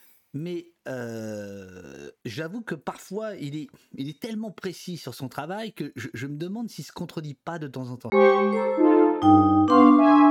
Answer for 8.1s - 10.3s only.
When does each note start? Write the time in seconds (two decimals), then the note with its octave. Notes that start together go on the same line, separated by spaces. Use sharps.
8.12 G#3 G4 C5 C#6
8.53 A4 C5 A#5
8.77 D#4 F4 A4
9.22 G2 D#4 G5
9.68 B3 D4 F5 C6 C#6
9.98 E5 G#5